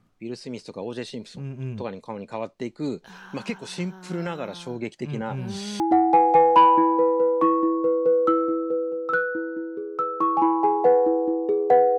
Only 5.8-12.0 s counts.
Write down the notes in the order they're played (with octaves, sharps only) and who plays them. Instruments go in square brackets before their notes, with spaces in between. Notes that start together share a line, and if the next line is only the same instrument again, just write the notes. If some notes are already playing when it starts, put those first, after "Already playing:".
Already playing: [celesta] E4 G#5
E4 F#5
B4 G#5
B4 G#5
E4 B5
E4
B4
B4
E4 C#6
E4
B4
B4
E4 E6
E4
B4
B4
E6
B4 F#6
E4
E4
G#4
B4 E6
E4 C#6
G#5
E4 B5
G#4 G#5
B4 F#5
E4
E4
G#4
B4 F#5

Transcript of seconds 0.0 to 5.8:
ビル・スミスとかオージェ・シンプソンとかに顔に変わっていく、まあ、結構シンプルながら衝撃的な